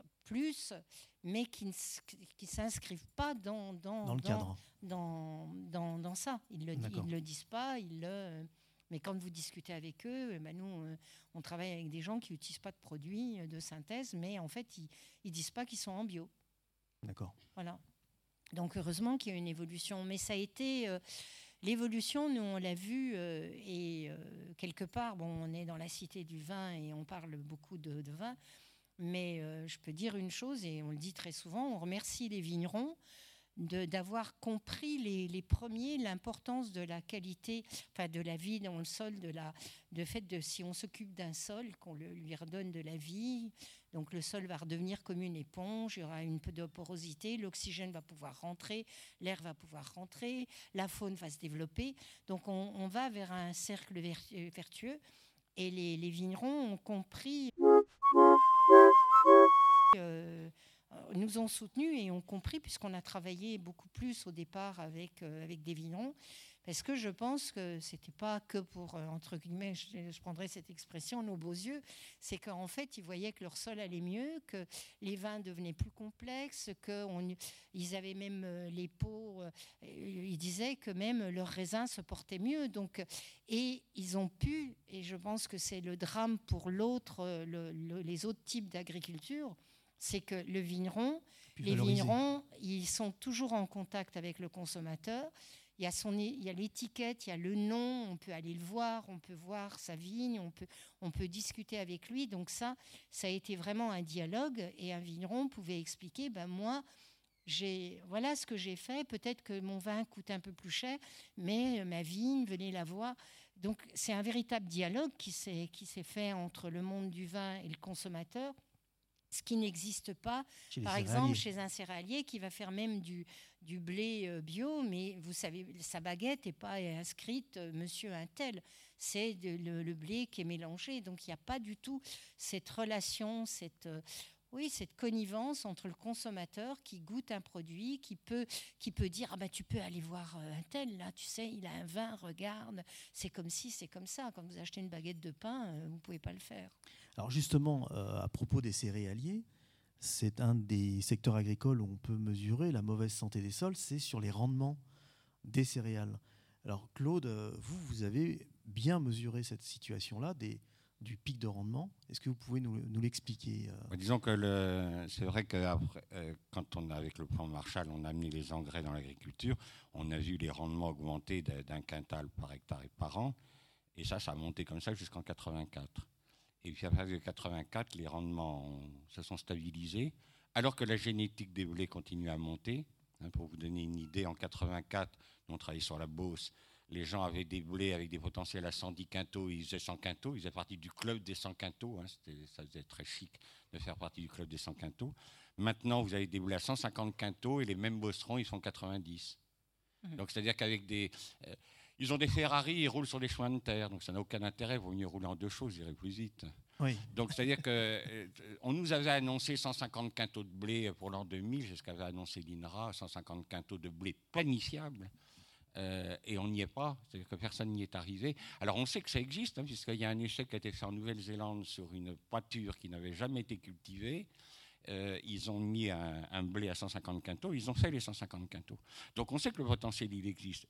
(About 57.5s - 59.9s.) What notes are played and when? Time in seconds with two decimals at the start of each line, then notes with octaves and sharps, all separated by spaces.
57.57 C#4 F4 G#4
58.02 C#6
58.13 C#4 F4 G#4 C6
58.68 E4 G4 C#5
59.13 E6
59.24 E4 G4 C#5 C#6